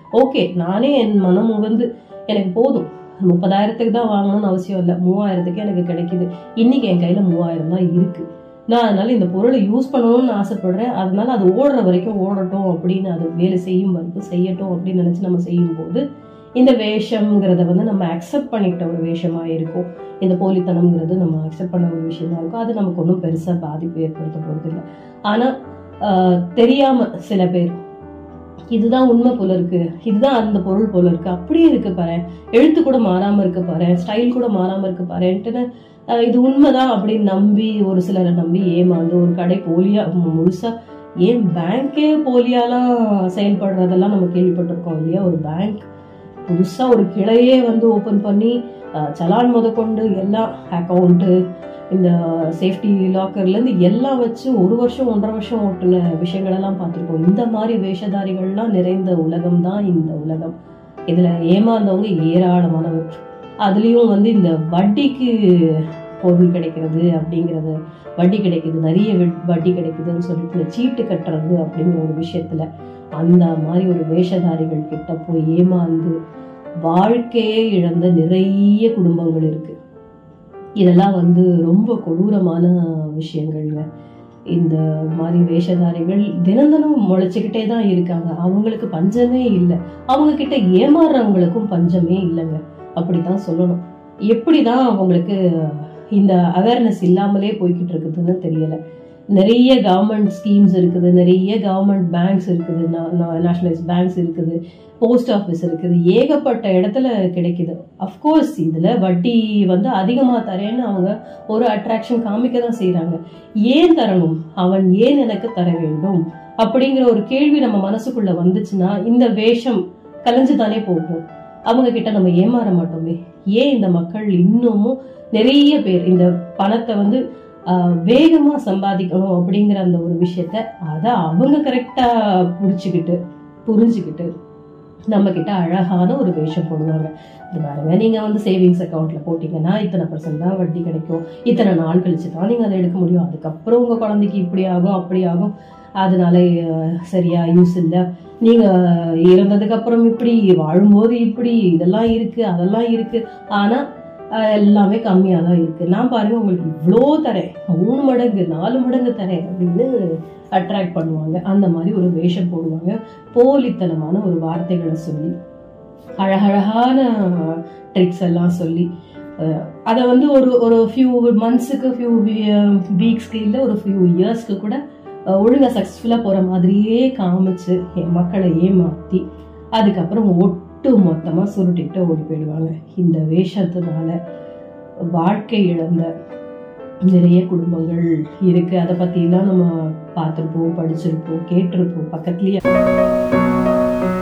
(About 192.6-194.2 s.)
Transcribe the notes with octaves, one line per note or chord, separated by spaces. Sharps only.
B2 F#3 C#5
D#5
C#5
D#5
B2 F#3 C#5
D#5
F#3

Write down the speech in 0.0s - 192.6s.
ஓகே நானே என் மனம் உகந்து எனக்கு போதும். முப்பதாயிரத்துக்கு தான் வாங்கணும்னு அவசியம் இல்லை. மூவாயிரத்துக்கு எனக்கு கிடைக்குது. இன்னைக்கு என் கையில் மூவாயிரம் தான் இருக்குது நான் அதனால இந்த பொருளை யூஸ் பண்ணணும்னு ஆசைப்படுறேன். அதனால அது ஓடுற வரைக்கும் ஓடட்டும் அப்படின்னு அது வேலை செய்யும் வரைக்கும் செய்யட்டும் அப்படின்னு நினைச்சு நம்ம செய்யும்போது இந்த வேஷம்ங்கிறத வந்து நம்ம அக்செப்ட் பண்ணிக்கிட்ட ஒரு வேஷமா இருக்கும். இந்த போலித்தனம்ங்கிறது நம்ம அக்செப்ட் பண்ண ஒரு விஷயமா இருக்கும். அது நமக்கு ஒன்றும் பெருசா பாதிப்பு ஏற்படுத்த போகிறது இல்லை. ஆனா ஆஹ், தெரியாம சில பேர் இதுதான் உண்மை போல இருக்கு. இதுதான் அந்த பொருள் போல இருக்கு. அப்படியே இருக்கு பாரு எழுத்து கூட மாறாம இருக்க பாரு ஸ்டைல் கூட மாறாம இருக்க பாருன்ட்டுன்னு இது உண்மைதான் அப்படின்னு நம்பி ஒரு சிலரை நம்பி ஏமாந்து ஒரு கடை போலியா முழுசா ஏன் பேங்கே போலியாலாம் செயல்படுறதெல்லாம் நம்ம கேள்விப்பட்டிருக்கோம் இல்லையா? ஒரு பேங்க் புதுசா ஒரு கிளையே வந்து ஓபன் பண்ணி சலான் முதற்கொண்டு எல்லாம் அக்கௌண்ட்டு இந்த சேஃப்டி லாக்கர்லேருந்து எல்லாம் வச்சு ஒரு வருஷம் ஒன்றரை வருஷம் ஓட்டுன விஷயங்களெல்லாம் பார்த்துருக்கோம். இந்த மாதிரி வேஷதாரிகள்லாம் நிறைந்த உலகம் தான் இந்த உலகம். இதில் ஏமாந்தவங்க ஏராளமானவர் அதுலேயும் வந்து இந்த வட்டிக்கு பொருள் கிடைக்கிறது அப்படிங்கிறது வட்டி கிடைக்குது நிறைய வட்டி கிடைக்குதுன்னு சொல்லிட்டு இந்த சீட்டு கட்டுறது அப்படிங்கிற ஒரு விஷயத்துல அந்த மாதிரி ஒரு வேஷதாரிகள் கிட்ட போய் ஏமாந்து வாழ்க்கையே இழந்த நிறைய குடும்பங்கள் இருக்கு. இதெல்லாம் வந்து ரொம்ப கொடூரமான விஷயங்கள்ங்க. இந்த மாதிரி வேஷதாரிகள் தினம் தினம் தான் இருக்காங்க. அவங்களுக்கு பஞ்சமே இல்லை. அவங்க கிட்ட ஏமாறுறவங்களுக்கும் பஞ்சமே இல்லைங்க. அப்படிதான் சொல்லணும். எப்படிதான் அவங்களுக்கு இந்த அவேர்னஸ் இல்லாமலே போய்கிட்டு இருக்குதுன்னு தெரியல. நிறைய கவர்மெண்ட் ஸ்கீம்ஸ் இருக்குது நிறைய கவர்மெண்ட் பேங்க்ஸ் இருக்குது நேஷனலைஸ் பேங்க்ஸ் இருக்குது போஸ்ட் ஆஃபீஸ் இருக்குது ஏகப்பட்ட இடத்துல கிடைக்குது. அஃப்கோர்ஸ் இதுல வட்டி வந்து அதிகமா தரேன்னு அவங்க ஒரு அட்ராக்ஷன் காமிக்க தான் செய்கிறாங்க ஏன் தரணும்? அவன் ஏன் எனக்கு தர வேண்டும்? அப்படிங்கிற ஒரு கேள்வி நம்ம மனசுக்குள்ள வந்துச்சுன்னா இந்த வேஷம் கலைஞ்சுதானே போகும். அவங்க கிட்ட நம்ம ஏமாற மாட்டோமே. ஏன் இந்த மக்கள் இன்னமும் நிறைய பேர் இந்த பணத்தை வந்து வேகமாக வேகமா சம்பாதிக்கணும் அப்படிங்கிற அந்த ஒரு விஷயத்த அதை அவங்க கரெக்டா புடிச்சுக்கிட்டு புரிஞ்சுக்கிட்டு நம்ம கிட்ட அழகான ஒரு வேஷம் போடுவாங்க. இது பாருங்க நீங்க வந்து சேவிங்ஸ் அக்கௌண்ட்ல போட்டீங்கன்னா இத்தனை பர்சன்ட் தான் வட்டி கிடைக்கும். இத்தனை நாள் கழிச்சு தான் நீங்க அதை எடுக்க முடியும். அதுக்கப்புறம் உங்க குழந்தைக்கு இப்படி ஆகும் அப்படி ஆகும். அதனால சரியா யூஸ் இல்லை. நீங்க இறந்ததுக்கு அப்புறம் இப்படி வாழும்போது இப்படி இதெல்லாம் இருக்கு அதெல்லாம் இருக்கு. ஆனா எல்லாமே கம்மியாக தான் இருக்குது நான் பாருங்கள் உங்களுக்கு இவ்வளோ தரேன். மூணு மடங்கு நாலு மடங்கு தரேன் அப்படின்னு அட்ராக்ட் பண்ணுவாங்க. அந்த மாதிரி ஒரு வேஷம் போடுவாங்க. போலித்தனமான ஒரு வார்த்தைகளை சொல்லி அழகழகான ட்ரிக்ஸ் எல்லாம் சொல்லி அதை வந்து ஒரு ஒரு ஃபியூ மந்த்ஸுக்கு ஃபியூ வீக்ஸ்க்கு இல்லை ஒரு ஃபியூ இயர்ஸ்க்கு கூட ஒழுங்காக ஒழுங்கா சக்ஸஸ்ஃபுல்லாக போகிற மாதிரியே காமிச்சு என் மக்களை ஏமாற்றி அதுக்கப்புறம் ஒட்டு மொத்தமாக சுருட்டிட்டு ஓடி போயிடுவாங்க. இந்த வேஷத்தினால வாழ்க்கை இழந்த நிறைய குடும்பங்கள் இருக்கு. அதை பற்றிலாம் நம்ம பார்த்துருப்போம் படிச்சிருப்போம் கேட்டிருப்போம். பக்கத்துலேயே